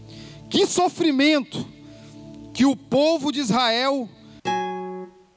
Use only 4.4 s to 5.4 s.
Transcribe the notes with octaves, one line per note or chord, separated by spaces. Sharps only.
F#3 G#5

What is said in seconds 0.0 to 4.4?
Que sofrimento que o povo de Israel